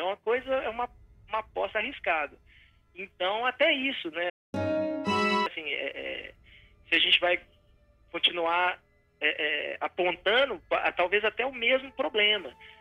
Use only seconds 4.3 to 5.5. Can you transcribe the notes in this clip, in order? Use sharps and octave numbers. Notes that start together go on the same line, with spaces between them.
C#4 D#4
G#3 F#4 B5 E6